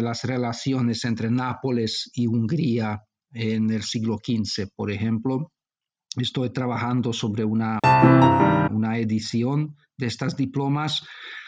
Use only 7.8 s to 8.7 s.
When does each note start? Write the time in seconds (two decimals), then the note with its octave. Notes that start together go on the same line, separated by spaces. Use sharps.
7.84 C2 A5
8.02 C3 E3
8.22 G2 A#5
8.40 D#3 G3